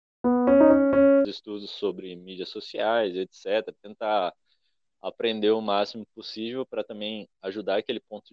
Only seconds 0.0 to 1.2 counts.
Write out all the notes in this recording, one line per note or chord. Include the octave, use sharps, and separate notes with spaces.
B3
C#4
D#4
C#4
C#4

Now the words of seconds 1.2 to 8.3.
estudos sobre mídias sociais, etc, tentar aprender o máximo possível para também ajudar aquele ponto